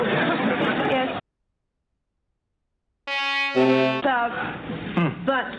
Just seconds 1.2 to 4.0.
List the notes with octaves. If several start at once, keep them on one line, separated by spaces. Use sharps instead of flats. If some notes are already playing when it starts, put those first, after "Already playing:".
C#4
C3 A3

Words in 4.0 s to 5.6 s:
uh, but